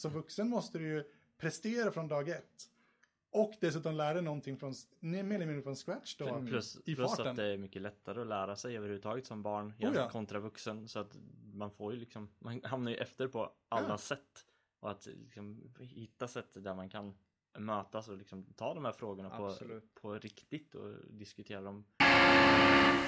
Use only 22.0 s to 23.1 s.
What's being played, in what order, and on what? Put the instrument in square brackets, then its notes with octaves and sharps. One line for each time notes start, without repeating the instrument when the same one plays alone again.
[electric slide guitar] C#4 D4 F4 C5 C#5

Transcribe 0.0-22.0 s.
Så vuxen måste du ju prestera från dag ett. Och dessutom lära någonting från, mer eller mindre från scratch då. Plus, i plus farten. att det är mycket lättare att lära sig överhuvudtaget som barn Oh ja. kontra vuxen. Så att man får ju liksom, man hamnar ju efter på alla Ja. sätt. Och att liksom hitta sätt där man kan mötas och liksom ta de här frågorna på, Absolut. på riktigt och diskutera dem.